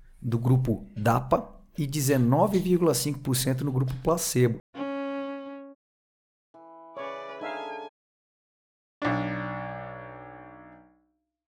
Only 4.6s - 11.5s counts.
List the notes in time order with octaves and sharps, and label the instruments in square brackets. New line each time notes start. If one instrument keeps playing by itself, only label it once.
[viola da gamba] C#4
[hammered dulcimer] E3
[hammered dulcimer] C#3 E3 [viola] B4 D5 [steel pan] C#5
[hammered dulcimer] D3 [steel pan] D#4 E5 F5 [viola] G#5
[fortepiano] B1 D4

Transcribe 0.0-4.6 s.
do grupo DAPA e 19,5% no grupo placebo.